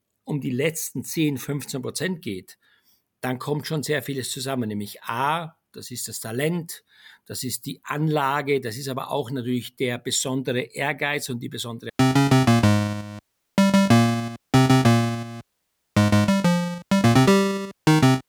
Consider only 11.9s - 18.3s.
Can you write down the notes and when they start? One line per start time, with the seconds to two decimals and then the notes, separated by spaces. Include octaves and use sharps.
11.99 C3 C4
12.15 C#3 C#4
12.31 C3 C4
12.47 A#2 A#3
12.63 G#2 G#3
13.58 G3
13.75 G3
13.90 A#2 A#3
14.54 C3 C4
14.69 C3 C4
14.85 A#2 A#3
15.96 G#2 G#3
16.12 G#2 G#3
16.28 G3
16.44 F3
16.91 G3
17.04 A#2 A#3
17.15 C3 C4
17.27 G3 G4
17.87 D#3 D#4
18.03 C3 C4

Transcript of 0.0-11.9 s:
um die letzten 10, 15 Prozent geht, dann kommt schon sehr vieles zusammen, nämlich A, das ist das Talent, das ist die Anlage, das ist aber auch natürlich der besondere Ehrgeiz und die besondere